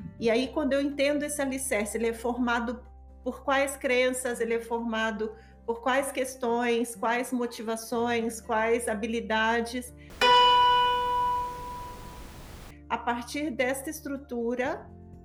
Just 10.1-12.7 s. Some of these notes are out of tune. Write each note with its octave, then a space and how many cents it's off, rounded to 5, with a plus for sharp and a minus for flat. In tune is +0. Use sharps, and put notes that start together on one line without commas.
B4 -5